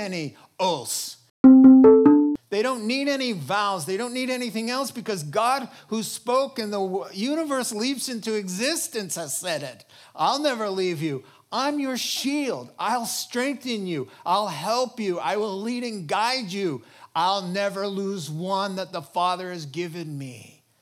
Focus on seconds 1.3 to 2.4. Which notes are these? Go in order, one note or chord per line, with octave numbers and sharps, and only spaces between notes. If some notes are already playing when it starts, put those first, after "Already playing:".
C4
C4
A4
D4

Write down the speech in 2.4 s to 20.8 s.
They don't need any vows. They don't need anything else because God, who spoke and the universe leaps into existence, has said it. I'll never leave you. I'm your shield. I'll strengthen you. I'll help you. I will lead and guide you. I'll never lose one that the Father has given me.